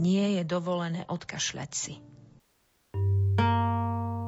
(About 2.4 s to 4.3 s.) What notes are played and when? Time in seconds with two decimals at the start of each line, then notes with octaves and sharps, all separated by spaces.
2.94 G2
3.38 A#3